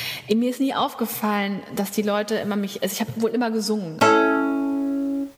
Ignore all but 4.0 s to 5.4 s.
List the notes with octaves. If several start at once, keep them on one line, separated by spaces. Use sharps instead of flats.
C#4 E4 A4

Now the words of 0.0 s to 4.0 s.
Mir ist nie aufgefallen, dass die Leute immer mich, also ich habe wohl immer gesungen.